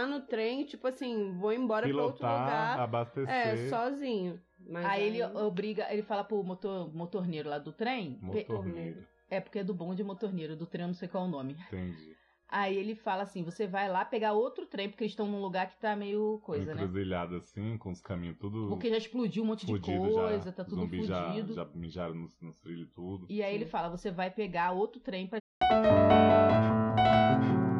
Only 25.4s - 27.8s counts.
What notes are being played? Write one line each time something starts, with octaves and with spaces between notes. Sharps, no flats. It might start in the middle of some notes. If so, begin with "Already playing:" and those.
F#5
A3 E5
D#5
G2
E5
A3 F#5
A3 E5
A2 E5
A2
A2
F#5
E5
A2 F#5
C3
F#3